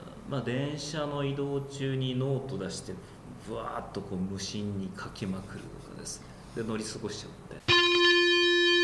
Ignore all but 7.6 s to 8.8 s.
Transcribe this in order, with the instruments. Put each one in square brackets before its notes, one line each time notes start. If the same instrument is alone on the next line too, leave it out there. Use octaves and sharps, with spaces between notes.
[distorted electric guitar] F4 C6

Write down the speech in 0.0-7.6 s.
まあ電車の移動中にノート出してぶわーっとこう無心に書きまくるとかですね。で乗り過ごしちゃって。